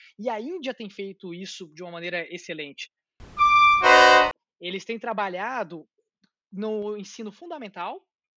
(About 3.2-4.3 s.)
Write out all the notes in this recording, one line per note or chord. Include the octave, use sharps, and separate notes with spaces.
D6
D4 F#4 B4 C5 D#5 A#5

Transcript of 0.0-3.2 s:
E a Índia tem feito isso de uma maneira excelente.